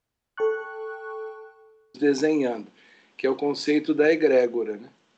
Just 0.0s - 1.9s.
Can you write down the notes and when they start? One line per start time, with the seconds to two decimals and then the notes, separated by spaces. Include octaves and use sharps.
0.37 A4 G5 A5 C#6 F#6